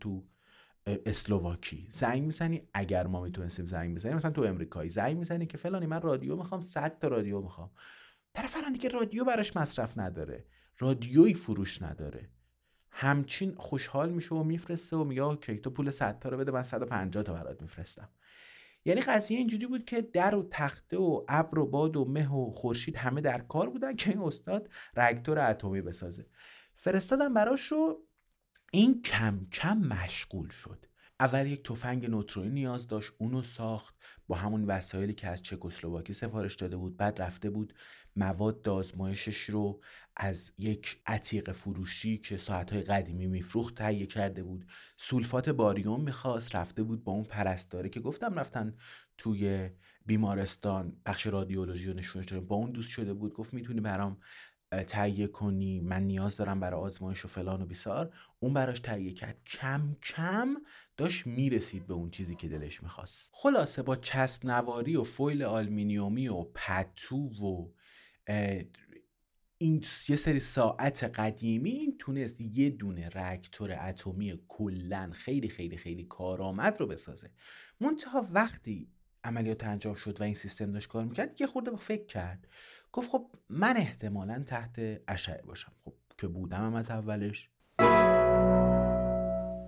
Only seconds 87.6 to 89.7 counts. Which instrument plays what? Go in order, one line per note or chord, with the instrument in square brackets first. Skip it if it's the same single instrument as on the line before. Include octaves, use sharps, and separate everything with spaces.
[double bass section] B1 F#3 [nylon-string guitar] F#4 G#4 B4 [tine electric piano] E5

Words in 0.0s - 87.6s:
تو اسلوواکی زنگ می‌زنی اگر ما می‌تونستیم زنگ بزنیم مثلا تو امریکایی زنگ می‌زنی که فلانی من رادیو می‌خوام 100 تا رادیو می‌خوام. طرف الان دیگه رادیو براش مصرف نداره. رادیویی فروش نداره. همچین خوشحال میشه و میفرسته و میگه که تو پول 100 تا رو بده من 150 تا برات میفرستم. یعنی قضیه اینجوری بود که در و تخته و ابر و باد و مه و خورشید همه در کار بودن که این استاد راکتور اتمی بسازه. فرستادن براش رو این کم کم مشغول شد. اول یک تفنگ نوترونی نیاز داشت اونو ساخت. با همون وسایلی که از چکسلواکی سفارش داده بود بعد رفته بود مواد آزمایشش رو از یک عتیق فروشی که ساعتهای قدیمی میفروخت تهیه کرده بود. سولفات باریوم می‌خواست رفته بود با اون پرستاره که گفتم رفتن توی بیمارستان بخش رادیولوژی و نشونش با اون دوست شده بود گفت می‌تونی برام تهیه کنی من نیاز دارم برای آزمایش و فلان و بیسار. اون براش تهیه کرد. کم کم داشت می‌رسید به اون چیزی که دلش می‌خواست. خلاصه با چسب نواری و فویل آلمینیومی و پتو و این یه سری ساعت قدیمی این تونست یه دونه رکتور اتمی کلا خیلی خیلی خیلی کارآمد رو بسازه. منتها وقتی عملیات انجام شد و این سیستم داشت کار می‌کرد یه خورده فکر کرد. گفت خب من احتمالا تحت اشعه باشم. خب که بودم از اولش